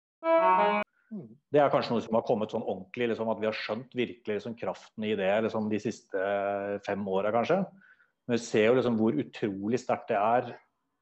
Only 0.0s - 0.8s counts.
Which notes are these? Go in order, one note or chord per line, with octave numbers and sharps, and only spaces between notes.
E4
F#3
G#3